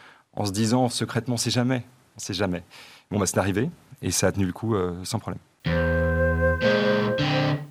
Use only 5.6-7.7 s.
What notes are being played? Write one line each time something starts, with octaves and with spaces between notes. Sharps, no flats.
E2 C5
A#2 G#3
D3 C4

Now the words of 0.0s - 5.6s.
En se disant secrètement, c'est jamais, sait jamais. Bon, bah, c'est arrivé, et ça a tenu le coup euh, sans problème.